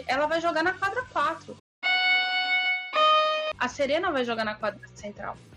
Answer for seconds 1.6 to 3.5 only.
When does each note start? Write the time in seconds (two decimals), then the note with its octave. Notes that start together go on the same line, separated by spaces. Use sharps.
1.84 F#5
2.94 D#5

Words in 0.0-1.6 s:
ela vai jogar na quadra 4.